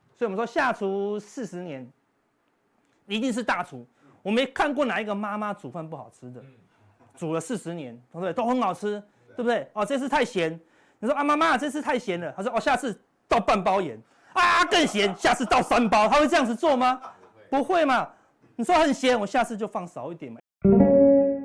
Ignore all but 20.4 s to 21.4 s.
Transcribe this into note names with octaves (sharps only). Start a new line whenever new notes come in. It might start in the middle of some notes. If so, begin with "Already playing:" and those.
G3
A#3
C#4